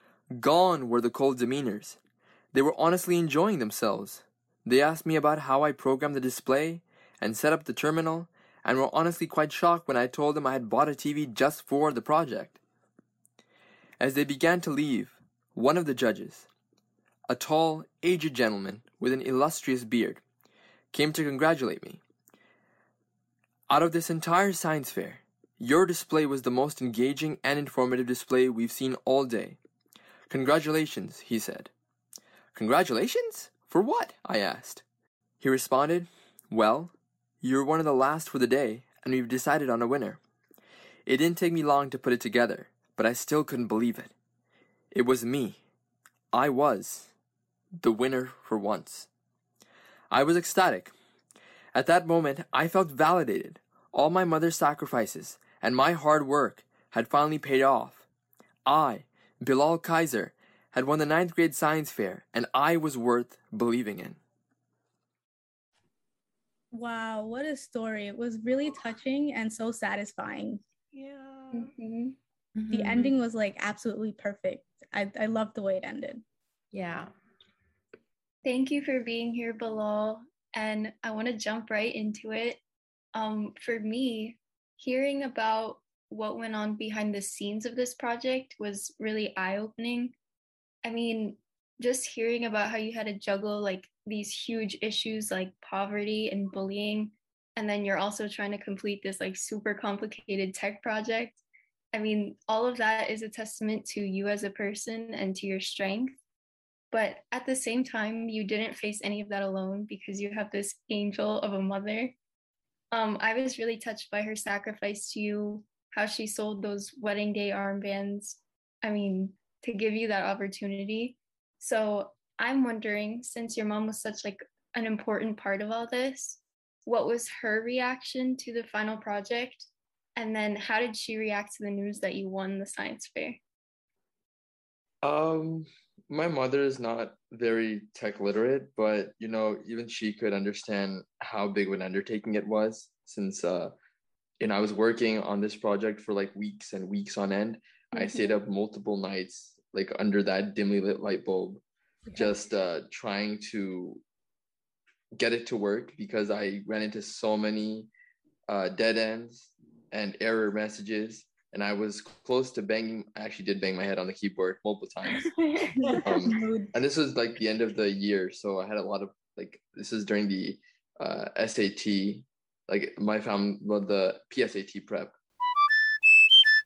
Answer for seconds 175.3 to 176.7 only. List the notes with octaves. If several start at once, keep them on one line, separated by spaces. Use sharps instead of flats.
B5
D6
A6
E7
G7
A6